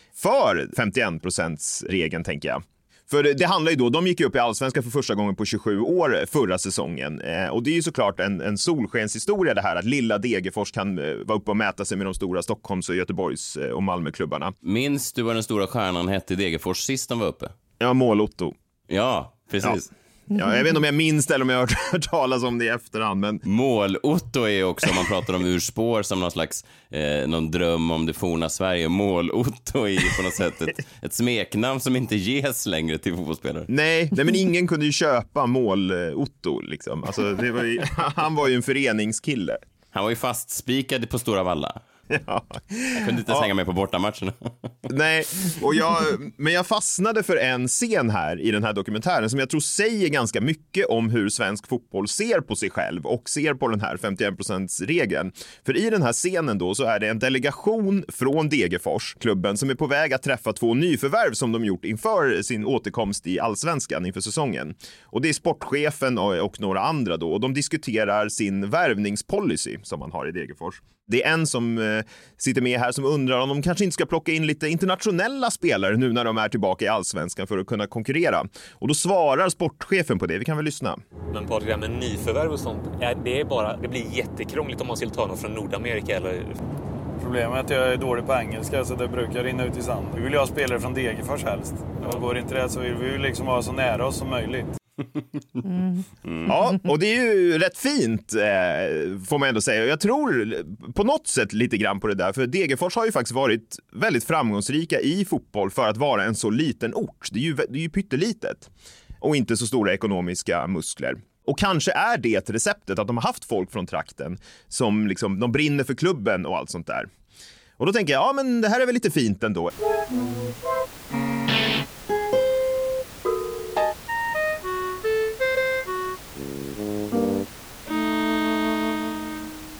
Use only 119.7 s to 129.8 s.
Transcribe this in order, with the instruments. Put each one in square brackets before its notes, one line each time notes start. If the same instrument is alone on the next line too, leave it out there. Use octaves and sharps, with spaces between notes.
[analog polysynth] G#4 A4 E5 G#5
A#2 B3
B4 C5 E5 C6
[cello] C#3 A#3
[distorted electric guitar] C#2 A3
[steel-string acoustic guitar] G#4
C5
[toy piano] F#4 A4 A#4
[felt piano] D#5 G#5 A5
[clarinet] A#5
D#5
F#4
A4
C5
C5
F#4
[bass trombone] C#2
G#2
[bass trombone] G2 [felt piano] A#3
[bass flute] A3 [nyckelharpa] D#4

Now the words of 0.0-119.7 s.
för 51% regeln tänker jag. För det, handlar ju då, de gick ju upp i allsvenskan för första gången på 27 år förra säsongen. Eh, och det är ju såklart en, en solskenshistoria det här att lilla Degerfors kan eh, vara uppe och mäta sig med de stora Stockholms och Göteborgs eh, och Malmöklubbarna. Minns du vad den stora stjärnan hette i Degerfors sist de var uppe? Ja, mål-Otto. Ja, precis. Ja, jag vet inte om jag minns det eller om jag har hört, talas om det i efterhand, men Mål-Otto är också, om man pratar om urspår, som någon slags eh, någon dröm om det forna Sverige. Mål-Otto är på något sätt ett, ett smeknamn som inte ges längre till fotbollsspelare. nej, nej men ingen kunde ju köpa mål-Otto. Liksom. Alltså, det var ju, han var ju en föreningskille. Han var ju fastspikad på Stora Valla. Ja. Jag kunde inte ens hänga med på bortamatcherna. Nej, och jag, men jag fastnade för en scen här i den här dokumentären som jag tror säger ganska mycket om hur svensk fotboll ser på sig själv och ser på den här 51%-regeln. För i den här scenen då så är det en delegation från Degerfors, klubben, som är på väg att träffa två nyförvärv som de gjort inför sin återkomst i allsvenskan inför säsongen. Och det är sportchefen och, och några andra då och de diskuterar sin värvningspolicy som man har i Degerfors. Det är en som eh, sitter med här som undrar om de kanske inte ska plocka in lite internationella spelare nu när de är tillbaka i allsvenskan för att kunna konkurrera. Och då svarar sportchefen på det. Vi kan väl lyssna. Men Patrik, det här med nyförvärv och sånt, är det, är bara, det blir jättekrångligt om man skulle ta någon från Nordamerika eller... Problemet är att jag är dålig på engelska så det brukar rinna ut i sand. Vi vill ju ha spelare från Degerfors helst. Och går inte det så vill vi ju liksom vara så nära oss som möjligt. Ja, och det är ju rätt fint eh, får man ändå säga. Jag tror på något sätt lite grann på det där, för Degerfors har ju faktiskt varit väldigt framgångsrika i fotboll för att vara en så liten ort. Det är ju, det är ju pyttelitet och inte så stora ekonomiska muskler. Och kanske är det receptet att de har haft folk från trakten som liksom, de brinner för klubben och allt sånt där. Och då tänker jag, ja men det här är väl lite fint ändå.